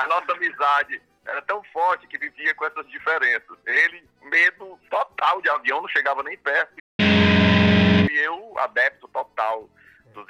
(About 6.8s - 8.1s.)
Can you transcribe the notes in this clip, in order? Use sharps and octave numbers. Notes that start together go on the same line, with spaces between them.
F#2 G#3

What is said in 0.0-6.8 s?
A nossa amizade era tão forte que vivia com essas diferenças. Ele, medo total de avião, não chegava nem perto,